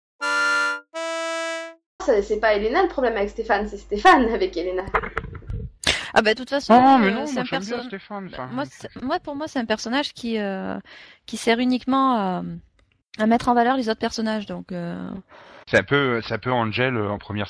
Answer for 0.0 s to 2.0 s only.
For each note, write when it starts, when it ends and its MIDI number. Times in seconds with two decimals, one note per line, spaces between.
0.22 0.73 62
0.22 0.73 71
0.22 0.73 89
0.96 1.69 64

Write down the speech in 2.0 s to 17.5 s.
ça- c'est pas Elena le problème avec Stéphane, c'est Stéphane avec Elena. Ah bah de toute façon, Oh, mais euh, non, c'est moi un j'aime bien perso- Stéphane. Bah, enfin. moi, moi, pour moi, c'est un personnage qui euh, qui sert uniquement à, à mettre en valeur les autres personnages. Donc euh, C'est un peu, c'est un peu Angel euh, en première